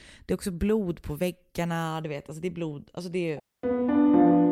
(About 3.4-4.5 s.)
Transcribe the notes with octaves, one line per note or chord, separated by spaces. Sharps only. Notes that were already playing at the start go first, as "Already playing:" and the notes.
B3
D4
F3